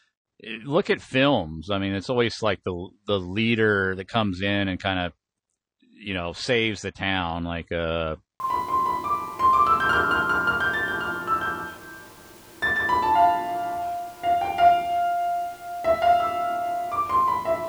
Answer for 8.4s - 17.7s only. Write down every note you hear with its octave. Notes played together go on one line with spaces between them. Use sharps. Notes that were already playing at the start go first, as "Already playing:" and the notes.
Already playing: C6
B5
C6
B5
D6
C6
D6
E6
G6
F6
G6
F6
F6
F6
G6
A6
G6
F6
E6
G6
A6
A6
B5
A5
F5
F5
G5
F5
E5
F5
E6
D6
C6
B5
E5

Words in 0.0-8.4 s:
Look at films. I mean, it's always like the the leader that comes in and kind of you know saves the town, like uh